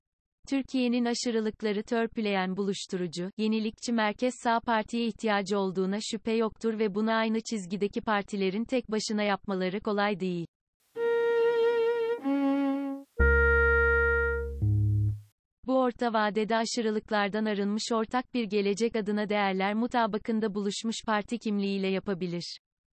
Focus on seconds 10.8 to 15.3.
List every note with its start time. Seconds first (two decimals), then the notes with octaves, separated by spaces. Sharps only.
10.98 A#4
12.21 C#4
13.20 C#2 A#4
14.62 G#2